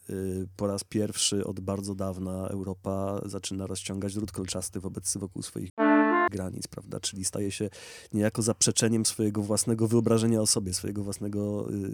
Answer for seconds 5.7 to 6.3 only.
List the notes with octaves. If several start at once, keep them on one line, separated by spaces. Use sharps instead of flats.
A3 D4
F4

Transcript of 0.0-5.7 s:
Y, Po raz pierwszy od bardzo dawna Europa zaczyna rozciągać drut kolczasty wobec wokół swoich